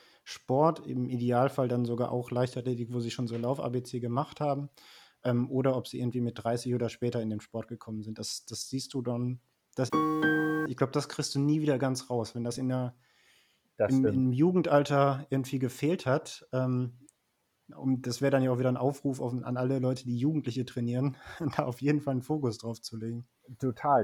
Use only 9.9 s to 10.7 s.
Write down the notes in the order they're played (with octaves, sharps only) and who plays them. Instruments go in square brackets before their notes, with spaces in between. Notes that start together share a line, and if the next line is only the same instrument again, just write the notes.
[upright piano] D#3 C#6
D#3 G6